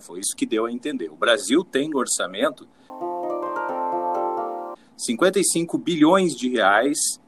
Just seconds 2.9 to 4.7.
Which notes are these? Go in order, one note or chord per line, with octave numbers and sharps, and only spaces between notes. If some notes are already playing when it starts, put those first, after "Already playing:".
Already playing: A3 C4 D#4 A4
F3
D#4
D5
A3 C5
A#4
C4 A4
F3
G3 A4
A#3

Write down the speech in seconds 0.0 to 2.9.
Foi isso que deu a entender. O Brasil tem no orçamento